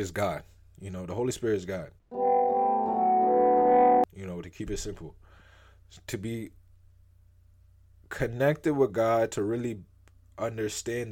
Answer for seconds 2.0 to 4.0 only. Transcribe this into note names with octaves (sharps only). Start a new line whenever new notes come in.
C3 G3 B3
A3 E4 G4
A2 F#3 A3
F#3 B3 D4
C3 F#3 B3